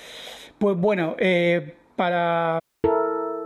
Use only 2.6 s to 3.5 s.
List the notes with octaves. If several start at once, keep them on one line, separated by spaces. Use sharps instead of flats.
E4 A4 A#4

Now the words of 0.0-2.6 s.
Pues bueno, eh, para